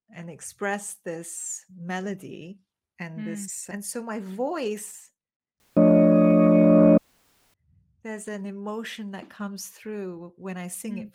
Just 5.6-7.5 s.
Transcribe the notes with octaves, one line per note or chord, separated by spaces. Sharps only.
F3 A3 D4 C#5 D#5